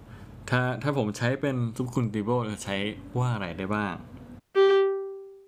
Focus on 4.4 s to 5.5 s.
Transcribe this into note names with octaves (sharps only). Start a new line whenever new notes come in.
G4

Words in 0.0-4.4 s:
ถ้าถ้าผมใช้เป็น subjuntivo จะใช้ ว่าอะไรได้บ้าง